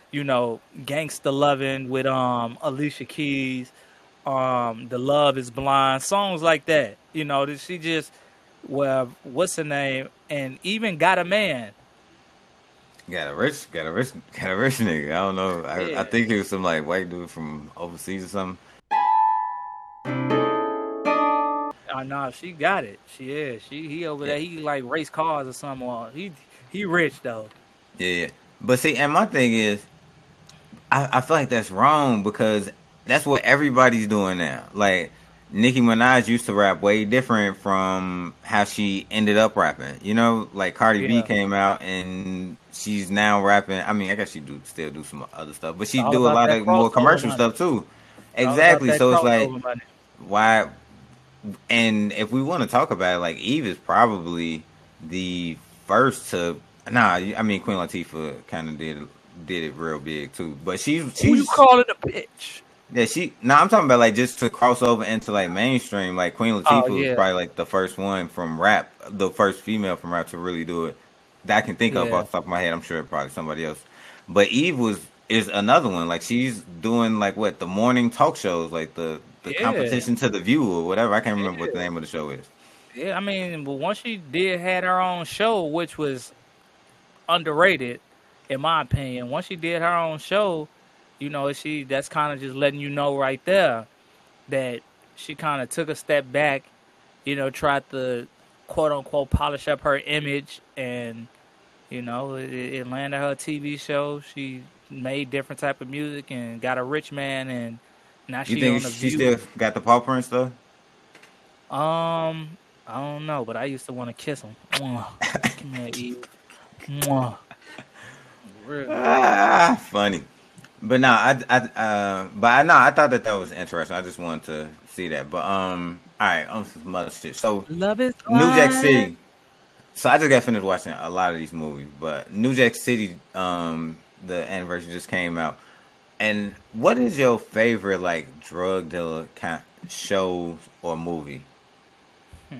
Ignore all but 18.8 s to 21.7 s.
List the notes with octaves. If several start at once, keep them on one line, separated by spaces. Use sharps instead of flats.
G#5 A5 B5
C3 D4 E4
C#4 D#4 E4 G#4 A4
D4 D5 D#5 A5 D#6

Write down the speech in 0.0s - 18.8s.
you know, Gangsta Loving with um Alicia Keys, um The Love Is Blind, songs like that. You know, that she just well, what's her name? And even Got a Man. Got a rich, got a rich, got a rich nigga. I don't know. I, Yeah. I think he was some like white dude from overseas or something.